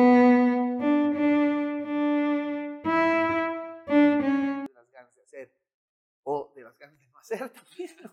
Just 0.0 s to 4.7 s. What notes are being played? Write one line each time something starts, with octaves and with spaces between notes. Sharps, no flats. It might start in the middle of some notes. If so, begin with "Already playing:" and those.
Already playing: B3
D4
D4
D4
E4
D4
C#4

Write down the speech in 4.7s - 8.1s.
de las ganas de hacer o de las ganas de no hacer también, ¿no?